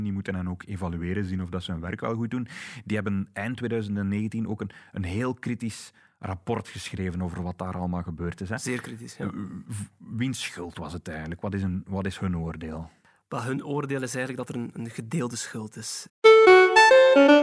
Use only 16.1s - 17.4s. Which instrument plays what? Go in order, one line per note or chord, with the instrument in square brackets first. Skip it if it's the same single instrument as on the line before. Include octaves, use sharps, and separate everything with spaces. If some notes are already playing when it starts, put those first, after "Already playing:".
[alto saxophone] A4
F#4
A5
C5
C#4
D4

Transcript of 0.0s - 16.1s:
Die moeten dan ook evalueren, zien of dat ze hun werk wel goed doen. Die hebben eind 2019 ook een, een heel kritisch rapport geschreven over wat daar allemaal gebeurd is. Hè? Zeer kritisch, ja. Wiens schuld was het eigenlijk? Wat is, een, wat is hun oordeel? Maar hun oordeel is eigenlijk dat er een, een, gedeelde schuld is.